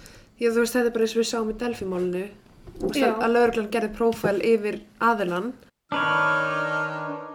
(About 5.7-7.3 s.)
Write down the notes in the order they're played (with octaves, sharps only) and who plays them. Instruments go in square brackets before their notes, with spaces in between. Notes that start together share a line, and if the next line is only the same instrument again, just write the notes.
[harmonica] D#3 D#4 F6 [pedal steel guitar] D4 B4 C#5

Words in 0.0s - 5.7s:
Já, þú veist, þetta er bara eins og við sáum í Delphi-málinu Já. að lauruglan gerði prófæl yfir aðilann